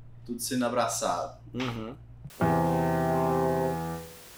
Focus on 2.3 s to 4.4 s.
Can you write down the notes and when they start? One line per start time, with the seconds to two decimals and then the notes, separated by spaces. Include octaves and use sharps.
2.41 E2 C3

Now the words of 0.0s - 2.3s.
Tudo sendo abraçado. Uhum.